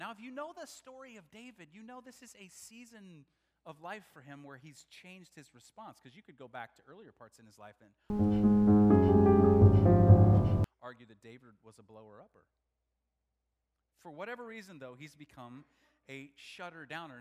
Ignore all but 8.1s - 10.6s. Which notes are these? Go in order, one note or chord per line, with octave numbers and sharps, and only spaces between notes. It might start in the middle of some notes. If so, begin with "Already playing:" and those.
Already playing: G#3
G#2
G#3
G#2
F#2 G#4
G4
G#3
G4
F#2
G#4
G#1 G4
F3
G#1
F#1